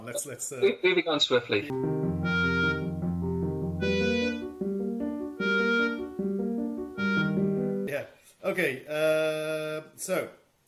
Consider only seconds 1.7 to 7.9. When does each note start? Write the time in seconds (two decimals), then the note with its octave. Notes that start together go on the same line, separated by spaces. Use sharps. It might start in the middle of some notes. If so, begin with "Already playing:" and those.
Already playing: C3
1.83 D#3
2.03 F2
2.23 F2 A#4
2.43 C3
2.63 D#3
2.82 F2
3.02 F2
3.22 C3
3.42 D#3
3.62 F2
3.81 G3 B4
4.01 A#3
4.22 D4
4.41 F#4
4.61 G3
4.80 A#3
5.00 D4
5.20 F#4
5.39 G3 A#4
5.59 A#3
5.79 D4
5.98 F#4
6.19 G3
6.39 A#3
6.58 D4
6.77 F#4
6.97 G2 A#4
7.17 D#3
7.37 G3
7.57 B3